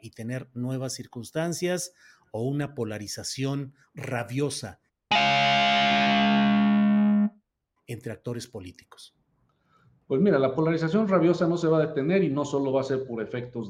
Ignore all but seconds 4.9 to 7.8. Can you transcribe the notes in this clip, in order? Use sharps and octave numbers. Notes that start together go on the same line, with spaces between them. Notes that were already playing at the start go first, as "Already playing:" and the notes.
G#3 F5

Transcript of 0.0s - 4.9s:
y tener nuevas circunstancias? ¿O una polarización rabiosa